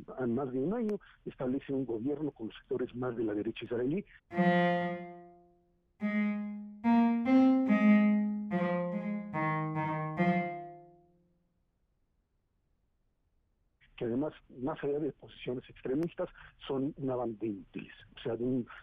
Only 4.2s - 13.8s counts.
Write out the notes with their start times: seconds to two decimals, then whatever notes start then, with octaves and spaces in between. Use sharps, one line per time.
4.34 F3
6.01 G#3
6.85 A#3
7.26 C4
7.68 G#3
8.51 F3
8.92 G#3
9.33 D#3
9.75 D#3
10.18 F3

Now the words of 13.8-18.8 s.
que además, más allá de posiciones extremistas, son una banda de inútiles, o sea, de un